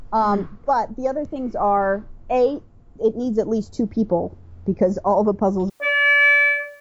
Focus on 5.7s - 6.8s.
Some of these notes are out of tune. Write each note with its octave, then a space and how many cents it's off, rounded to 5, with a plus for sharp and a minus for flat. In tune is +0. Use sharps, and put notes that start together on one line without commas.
D5 -35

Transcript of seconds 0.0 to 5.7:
Um, but the other things are a, it needs at least two people because all the puzzles